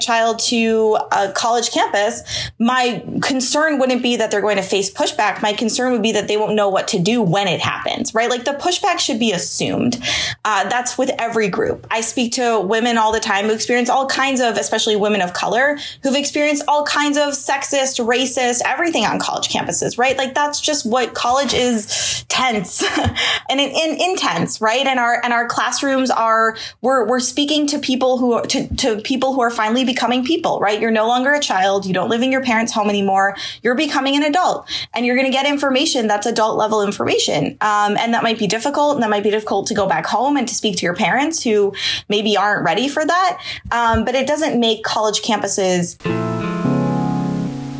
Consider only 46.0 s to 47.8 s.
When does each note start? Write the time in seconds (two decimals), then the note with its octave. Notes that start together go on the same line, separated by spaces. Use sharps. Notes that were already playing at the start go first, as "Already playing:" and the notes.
46.06 A#2 F3 E4 A4
46.41 F3 G#3
46.65 C#3 B3 C#4